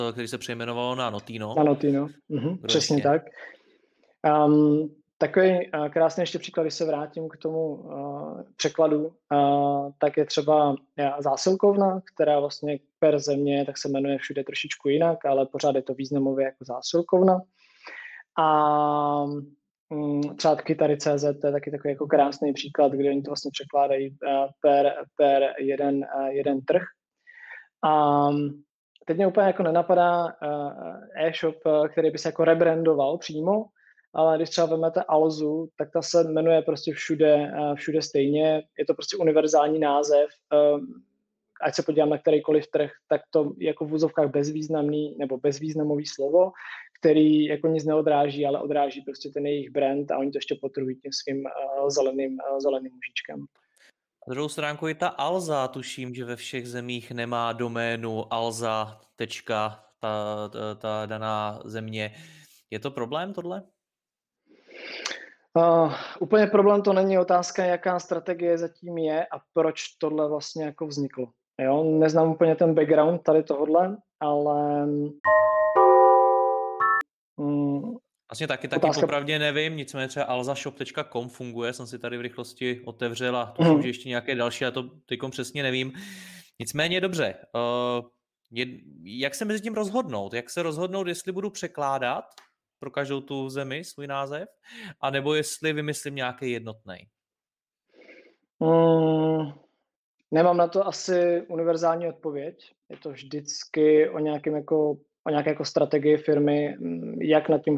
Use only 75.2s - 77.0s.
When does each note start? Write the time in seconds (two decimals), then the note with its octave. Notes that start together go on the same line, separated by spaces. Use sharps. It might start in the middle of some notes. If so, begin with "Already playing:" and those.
75.24 D#5 A5 C6 A#6
75.76 F#4 A4 C5 G5 B5 D6
76.80 C#6 E6 A6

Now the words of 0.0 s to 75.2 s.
který se přejmenovalo na Notino. Na Notino, mhm, přesně ještě? tak. Um, takový uh, krásný ještě příklad, když se vrátím k tomu uh, překladu, uh, tak je třeba zásilkovna, která vlastně per země tak se jmenuje všude trošičku jinak, ale pořád je to významově jako zásilkovna. A třeba kytary.cz, to je taky takový jako krásný příklad, kde oni to vlastně překládají eh, per, per jeden, eh, jeden trh. A teď mě úplně jako nenapadá eh, e-shop, který by se jako rebrandoval přímo, ale když třeba vezmete Alzu, tak ta se jmenuje prostě všude, všude stejně. Je to prostě univerzální název. Ať se podívám na kterýkoliv trh, tak to jako v úzovkách bezvýznamný nebo bezvýznamový slovo, který jako nic neodráží, ale odráží prostě ten jejich brand a oni to ještě potrhují tím svým uh, zeleným, uh, zeleným mužičkem. Na druhou stránku je ta Alza, tuším, že ve všech zemích nemá doménu alza. Ta, ta, ta daná země. Je to problém tohle? Uh, úplně problém to není otázka, jaká strategie zatím je a proč tohle vlastně jako vzniklo. Jo, neznám úplně ten background tady tohle, ale